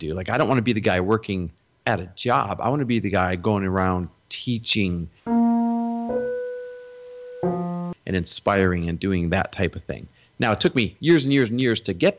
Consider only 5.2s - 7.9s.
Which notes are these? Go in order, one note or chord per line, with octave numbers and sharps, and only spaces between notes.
A#3
B4
F3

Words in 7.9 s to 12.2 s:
and inspiring and doing that type of thing. Now, it took me years and years and years to get